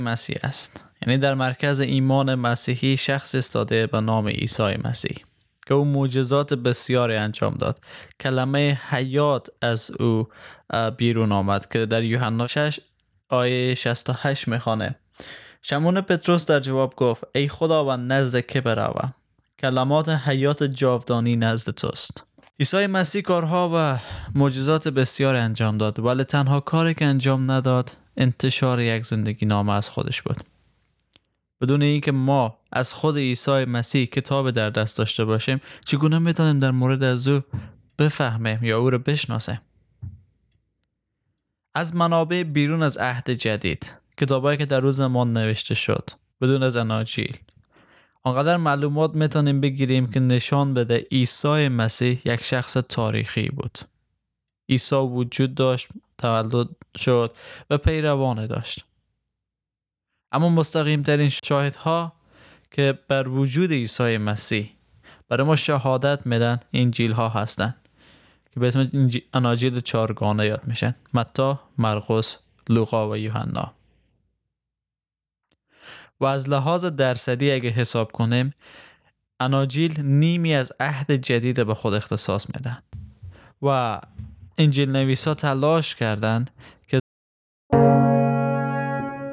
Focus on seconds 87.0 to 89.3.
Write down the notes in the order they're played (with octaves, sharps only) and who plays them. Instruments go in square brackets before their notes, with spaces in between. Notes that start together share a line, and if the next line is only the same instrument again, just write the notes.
[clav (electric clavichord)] C#3 A#3 [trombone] C#4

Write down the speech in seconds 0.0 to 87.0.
مسیح است. یعنی در مرکز ایمان مسیحی شخص استاده به نام عیسی مسیح که او معجزات بسیاری انجام داد. کلمه حیات از او بیرون آمد که در یوحنا 6 آیه 68 می‌خوانه. شمون پتروس در جواب گفت ای خداوند نزد که بروم؟ کلمات حیات جاودانی نزد توست. عیسی مسیح کارها و معجزات بسیار انجام داد ولی تنها کاری که انجام نداد انتشار یک زندگی نامه از خودش بود. بدون اینکه ما از خود عیسی مسیح کتاب در دست داشته باشیم چگونه می‌تونیم در مورد از او بفهمیم یا او را بشناسیم؟ از منابع بیرون از عهد جدید کتابایی که در روز ما نوشته شد بدون از اناجیل آنقدر معلومات می‌تونیم بگیریم که نشان بده عیسی مسیح یک شخص تاریخی بود. عیسی وجود داشت، تولد شد و پیروان داشت. اما مستقیم ترین شاهدها که بر وجود عیسی مسیح برای ما شهادت میدن انجیل ها هستند که به اسم اناجیل چارگانه یاد میشن متا، مرقس، لوقا و یوحنا. و از لحاظ درصدی اگه حساب کنیم اناجیل نیمی از عهد جدید به خود اختصاص میدن. و انجیل نویسا تلاش کردند که